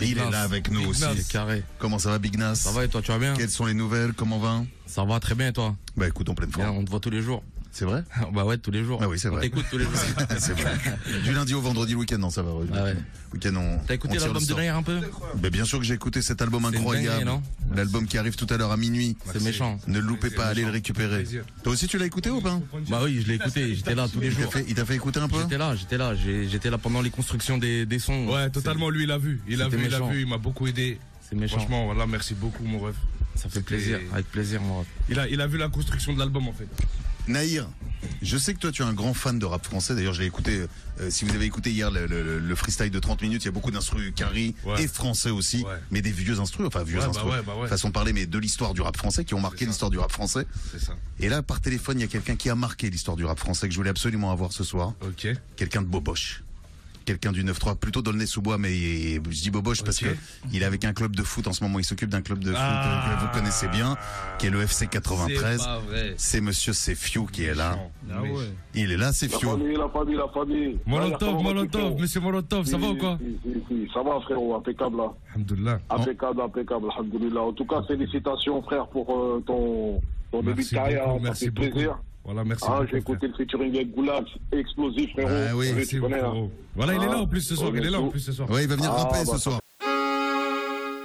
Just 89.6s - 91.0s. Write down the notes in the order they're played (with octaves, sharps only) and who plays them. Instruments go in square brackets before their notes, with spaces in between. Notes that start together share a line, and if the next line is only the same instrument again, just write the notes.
[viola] C#4 G#4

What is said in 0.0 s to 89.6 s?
Il est là avec nous Big aussi. Nas. Carré. Comment ça va Big Nas? Ça va et toi, tu vas bien? Quelles sont les nouvelles? Comment va? Ça va très bien et toi? Bah écoute, en pleine Bien, forme. on te voit tous les jours. C'est vrai bah ouais, tous les jours. Ah oui, c'est vrai. t'écoute tous les jours. C'est vrai. Du lundi au vendredi, le week-end, non, ça va. ouais. Ah ouais. Week-end, on. T'as écouté l'album de. Nair un peu Ben, bien sûr que j'ai écouté cet album incroyable. L'album qui arrive tout à l'heure à minuit. C'est méchant. Ne le loupez pas, allez le récupérer. Toi aussi, tu l'as écouté ou pas Bah oui, je l'ai écouté, j'étais là tous les jours. il t'a fait écouter un peu J'étais là, j'étais là, j'étais là pendant les constructions des, des sons. Ouais, totalement, lui, il a vu. Il a vu, il a vu, il m'a beaucoup aidé. C'est méchant. Franchement, voilà, merci beaucoup, mon ref. Ça fait plaisir, avec plaisir, moi. Il a, il a vu la construction de l'album, en fait. Naïr, je sais que toi tu es un grand fan de rap français. D'ailleurs, je l'ai écouté. euh, si vous avez écouté hier le, le- le freestyle de 30 minutes, il y a beaucoup d'instrus carry Ouais. et français aussi, Ouais. mais des vieux instrus, enfin vieux Ouais, bah instrus, ouais, bah ouais. façon de parler, mais de l'histoire du rap français qui ont marqué l'histoire du rap français. C'est ça. Et là, par téléphone, il y a quelqu'un qui a marqué l'histoire du rap français que je voulais absolument avoir ce soir. Ok. Quelqu'un de Boboche. Quelqu'un du 9-3, plutôt dans le nez sous bois, mais je dis Boboche parce que il est avec un club de foot en ce moment. Il s'occupe d'un club de foot Ah. que vous connaissez bien, qui est le FC 93. C'est pas vrai. C'est Monsieur Sefiu qui est là. Ah ouais. Il est là, c'est La famille, la famille, la famille. Molotov, Molotov, monsieur Molotov, ça va ou quoi si, si, si, Ça va, frérot, impeccable, là. Alhamdoulilah. Impeccable, impeccable, alhamdoulilah. En tout cas, félicitations, frère, pour euh, ton, ton début de Merci carrière. beaucoup, ça merci plaisir. Voilà, merci Ah, j'ai écouté frère. le featuring avec Goulag, explosif, frérot. Ah oui, connais, beaucoup, hein. frérot. Voilà, il est là en plus ce soir, il est là en plus ce soir. Ouais, il va venir Ah, rapper bah, ce ça soir.